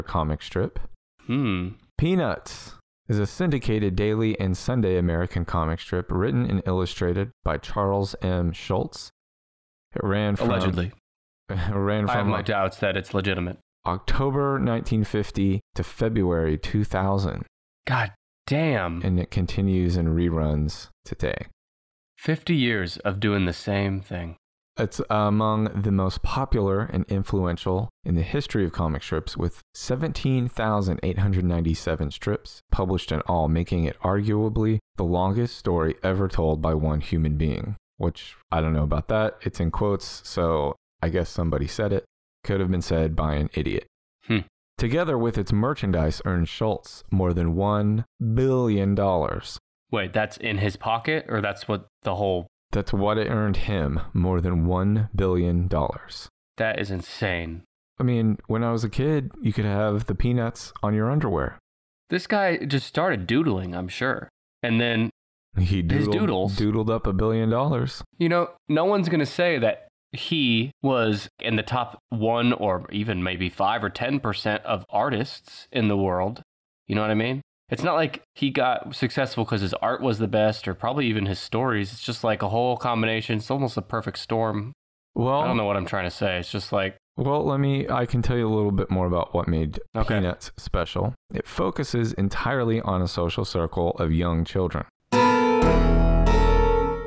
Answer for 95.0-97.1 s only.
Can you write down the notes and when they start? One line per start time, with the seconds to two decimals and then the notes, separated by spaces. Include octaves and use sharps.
95.12 B3 A4 A#4
95.62 E1 E3 C#4 G#4
96.26 C#4 A4 A#4